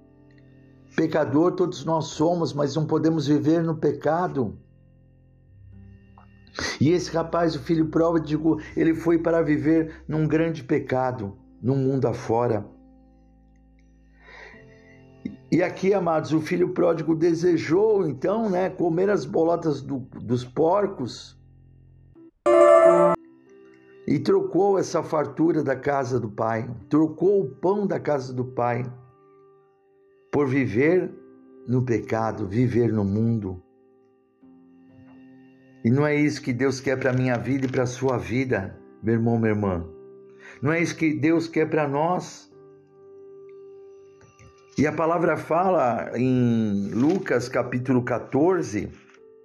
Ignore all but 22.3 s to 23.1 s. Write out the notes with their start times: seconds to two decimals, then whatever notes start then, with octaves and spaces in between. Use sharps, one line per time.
22.46 F4 D5
22.53 E5
22.61 D5
22.68 E5
22.75 D5
22.83 F3 E5
22.90 D5
22.98 E5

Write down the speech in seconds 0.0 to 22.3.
Pecador todos nós somos, mas não podemos viver no pecado. E esse rapaz, o filho pródigo, ele foi para viver num grande pecado, no mundo afora. E aqui, amados, o filho pródigo desejou então, né, comer as bolotas do, dos porcos